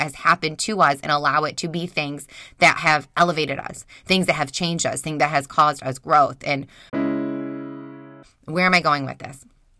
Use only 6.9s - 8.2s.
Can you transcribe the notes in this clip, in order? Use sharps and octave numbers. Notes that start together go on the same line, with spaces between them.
C#3 G#3 C#4 E4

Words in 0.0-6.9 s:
has happened to us and allow it to be things that have elevated us, things that have changed us, things that has caused us growth. And